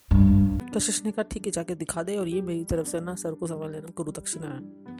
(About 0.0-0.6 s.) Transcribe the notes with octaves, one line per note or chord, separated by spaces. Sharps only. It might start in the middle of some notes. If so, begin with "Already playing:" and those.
G2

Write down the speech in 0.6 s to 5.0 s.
कशिश ने कहा ठीक है जाके दिखा दे और ये मेरी तरफ़ से ना सर को समझ लेना गुरु दक्षिणा है